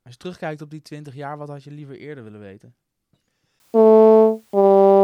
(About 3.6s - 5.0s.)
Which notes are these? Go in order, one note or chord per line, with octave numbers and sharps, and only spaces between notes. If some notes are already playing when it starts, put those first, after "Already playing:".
A3
G3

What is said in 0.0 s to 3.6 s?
Als je terugkijkt op die 20 jaar, wat had je liever eerder willen weten?